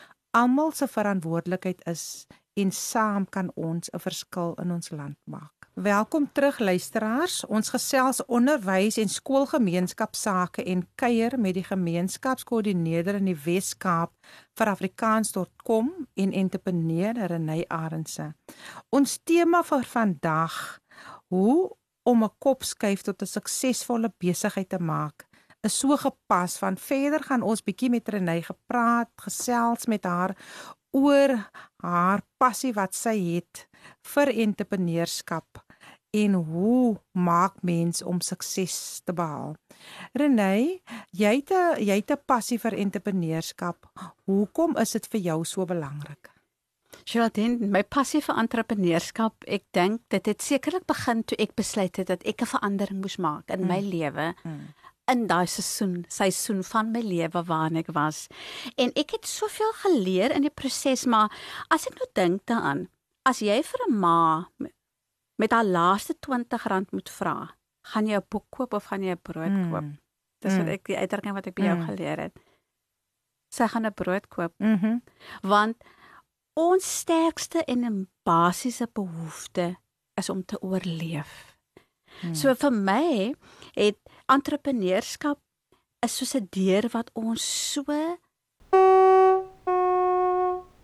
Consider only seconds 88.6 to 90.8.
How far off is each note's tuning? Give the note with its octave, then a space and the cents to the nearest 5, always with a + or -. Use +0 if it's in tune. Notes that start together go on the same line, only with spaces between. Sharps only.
F#4 +40
F#4 -25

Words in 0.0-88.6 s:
almal se verantwoordelikheid is en saam kan ons 'n verskil in ons land maak. Welkom terug luisteraars. Ons gesels onderwys en skoolgemeenskapsake en kuier met die gemeenskapskoördineerder in die Wes-Kaap vir Afrikaans.com en entrepreneur Renay Arendse. Ons tema vir vandag: hoe om 'n kopskuif tot 'n suksesvolle besigheid te maak is so gepas want verder gaan ons bietjie met Renay gepraat, gesels met haar oor haar passie wat sy het vir entrepreneurskap en hoe maak mens om sukses te behaal. Renay, jy het 'n jy het 'n passie vir entrepreneurskap. Hoekom is dit vir jou so belangrik? Geraldine, my passie vir entrepreneurskap, ek dink dit het sekerlik begin toe ek besluit het dat ek 'n verandering moes maak in my lewe. in daai seisoen, seisoen van my lewe waarin ek was. En ek het soveel geleer in die proses, maar as ek nou dink daaraan, as jy vir 'n ma met- haar laaste R20 moet vra, gaan jy 'n boek koop of gaan jy 'n brood Mm. koop? Dis wat Mm. ek die uitdrukking wat ek by jou Mm. geleer het. Sy gaan 'n brood koop Mhm. Mm want ons sterkste en basiese behoefte is om te oorleef. Hmm. So vir my het entrepreneurskap is soos 'n deur wat ons so ehm